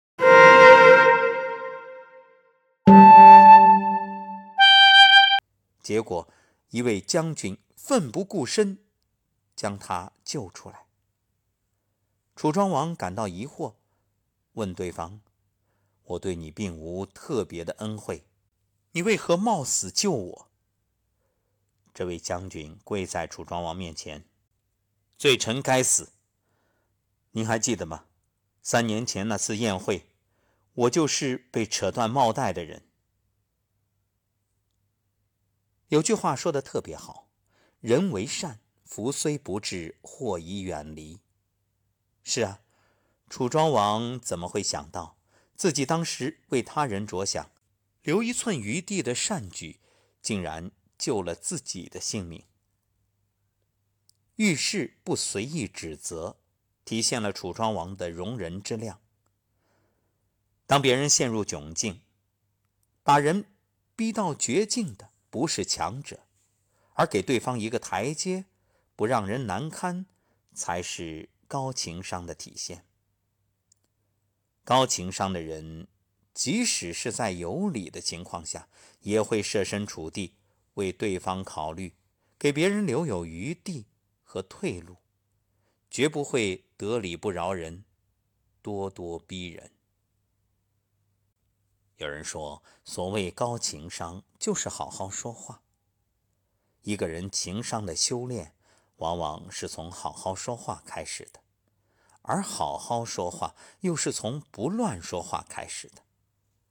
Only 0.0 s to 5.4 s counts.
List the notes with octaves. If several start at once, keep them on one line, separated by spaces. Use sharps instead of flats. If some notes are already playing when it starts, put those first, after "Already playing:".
A#4 C5
G3 A5
G5